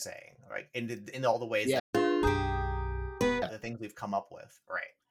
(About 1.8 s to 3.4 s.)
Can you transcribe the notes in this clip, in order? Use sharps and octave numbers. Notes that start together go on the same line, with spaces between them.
D4 F4 G#4
B1 F#2 G4 G#4 A#5 D#6 G6
D#1 B3 B4